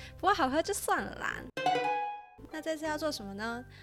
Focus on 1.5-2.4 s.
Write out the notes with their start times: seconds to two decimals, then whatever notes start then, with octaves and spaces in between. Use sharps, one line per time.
1.57 C5
1.66 F#5
1.75 B4
1.84 G#5